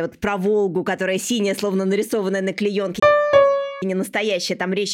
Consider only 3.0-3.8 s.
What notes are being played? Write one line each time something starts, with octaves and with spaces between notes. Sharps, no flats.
D5
C#5